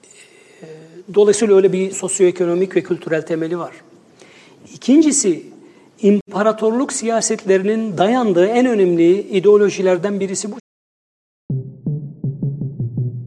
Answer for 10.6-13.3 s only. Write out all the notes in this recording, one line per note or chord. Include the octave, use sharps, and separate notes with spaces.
C3
D3
C3
C#3
C3
A#2
B2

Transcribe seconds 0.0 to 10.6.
dolayısıyla öyle bir sosyoekonomik ve kültürel temeli var. İkincisi, imparatorluk siyasetlerinin dayandığı en önemli ideolojilerden birisi bu.